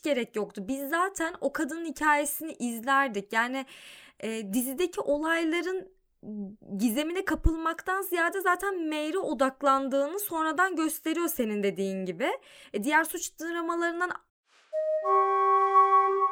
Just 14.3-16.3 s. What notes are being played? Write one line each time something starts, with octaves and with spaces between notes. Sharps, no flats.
D#5
G4 C#6